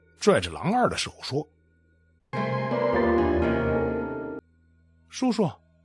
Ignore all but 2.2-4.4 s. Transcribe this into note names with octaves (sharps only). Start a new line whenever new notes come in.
C3 G3 A3 A#4 C5 G#5 C6
B3 E4 A#4 B4 D5 C6
D#2 A#3 F4 G4 C#5 A6
E2 E3 D4 G#5
C3 D#3 A#3 C#4 A#4
A4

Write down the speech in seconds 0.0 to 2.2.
拽着狼二的手说